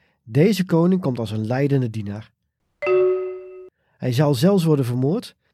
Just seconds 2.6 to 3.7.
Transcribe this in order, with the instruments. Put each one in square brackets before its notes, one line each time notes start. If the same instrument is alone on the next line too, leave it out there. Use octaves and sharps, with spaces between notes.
[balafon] F#4 D5